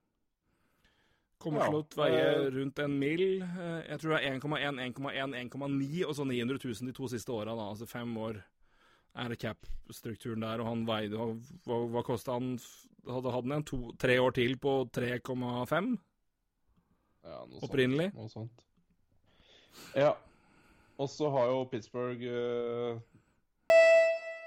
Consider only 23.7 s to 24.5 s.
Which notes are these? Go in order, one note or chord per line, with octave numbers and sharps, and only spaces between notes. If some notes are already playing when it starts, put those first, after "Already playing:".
Already playing: E5